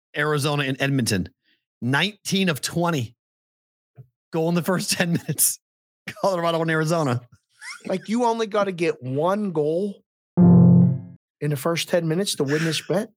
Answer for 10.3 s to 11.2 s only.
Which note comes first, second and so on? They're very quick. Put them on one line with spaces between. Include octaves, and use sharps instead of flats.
F3 G#2 C3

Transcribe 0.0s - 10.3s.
Arizona and Edmonton. 19 of 20. Goal in the first 10 minutes. Colorado and Arizona. Like you only got to get one goal